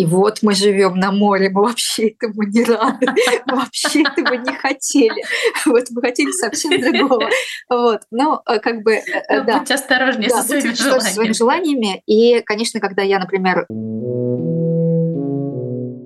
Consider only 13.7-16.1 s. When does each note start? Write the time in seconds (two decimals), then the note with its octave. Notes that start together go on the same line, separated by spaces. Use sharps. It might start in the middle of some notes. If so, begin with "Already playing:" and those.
Already playing: A2
14.00 B2
14.38 E3
15.14 C#3
15.52 B2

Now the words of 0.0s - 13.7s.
вот мы живем на море, мы вообще этому не рады, мы вообще этого не хотели. Вот мы хотели совсем другого. Вот, ну, э, как бы, э, ну, да. Будьте осторожнее да, со своими желаниями. Со своими желаниями. И, конечно, когда я, например,